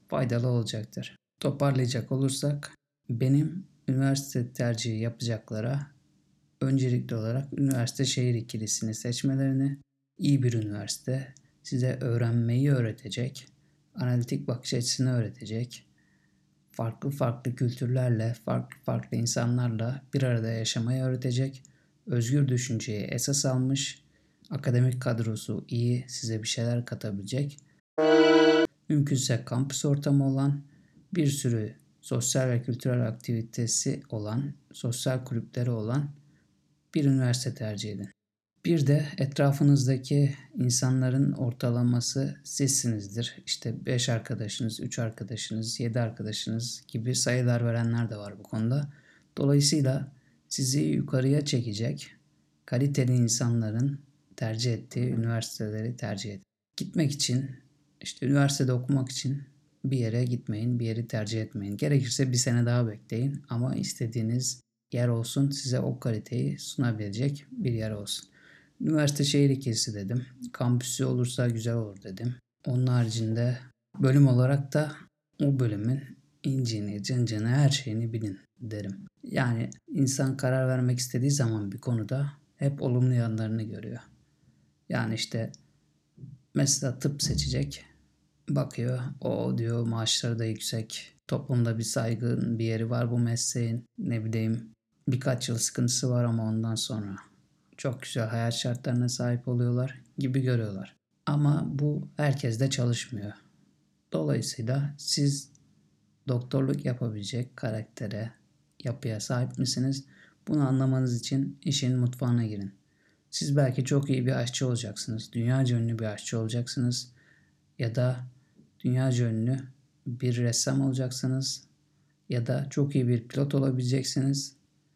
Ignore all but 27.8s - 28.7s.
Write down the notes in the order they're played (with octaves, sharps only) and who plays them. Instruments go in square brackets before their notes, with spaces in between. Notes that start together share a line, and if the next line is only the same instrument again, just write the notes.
[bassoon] D#3 [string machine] E4 F#6